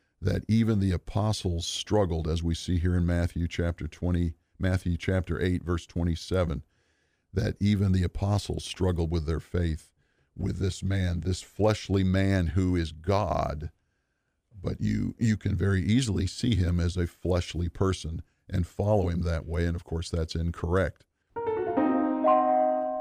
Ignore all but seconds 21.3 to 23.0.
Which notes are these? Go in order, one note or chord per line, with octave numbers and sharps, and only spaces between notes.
A#4
A4
F#4
F4
C4 D#4 C5
D#5 F#5 C6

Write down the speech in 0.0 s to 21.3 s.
that even the apostles struggled, as we see here in Matthew chapter 20, Matthew chapter 8, verse 27, that even the apostles struggled with their faith with this man, this fleshly man who is God, but you you can very easily see him as a fleshly person and follow him that way, and of course that's incorrect,